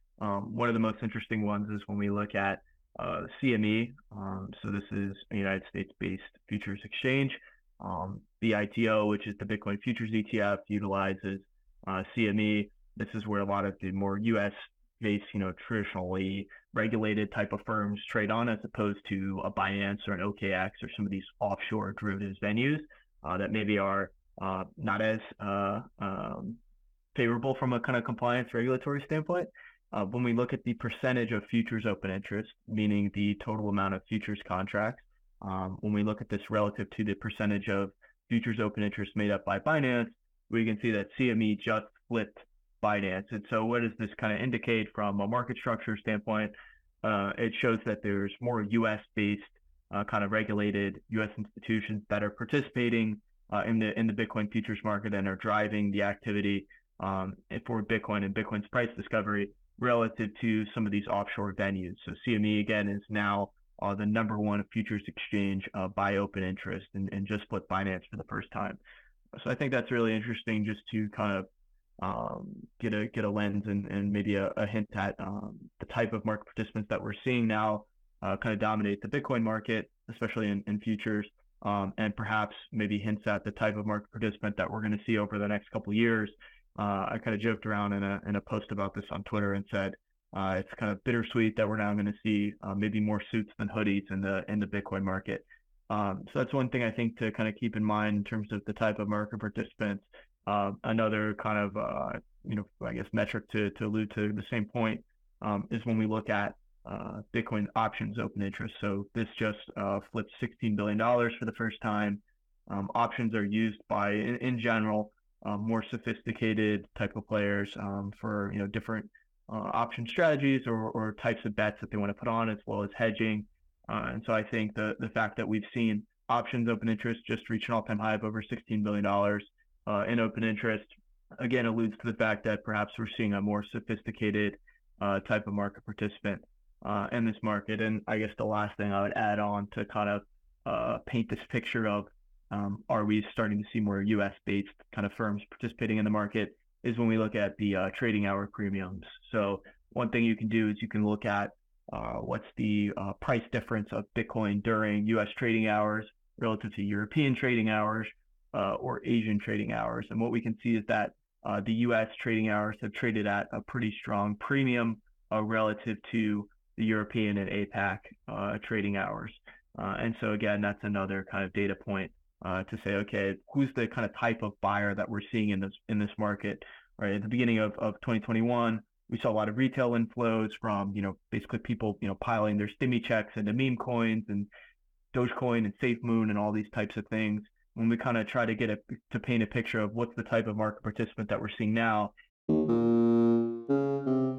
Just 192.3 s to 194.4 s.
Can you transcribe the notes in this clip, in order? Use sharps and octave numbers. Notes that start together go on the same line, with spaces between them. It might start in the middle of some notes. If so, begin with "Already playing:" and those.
D#2
A#2
C#3
C3